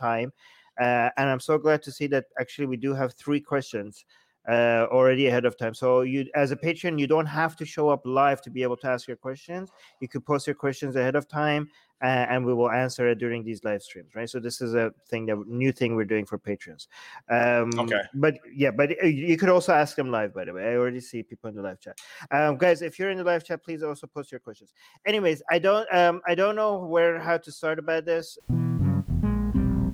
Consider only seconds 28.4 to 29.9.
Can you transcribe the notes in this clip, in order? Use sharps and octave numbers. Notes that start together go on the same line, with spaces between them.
B2 E3
G2 C#3 F#3
F1 E2
A#1 D#2 A#2 G#3
E1 A#1 G3 C4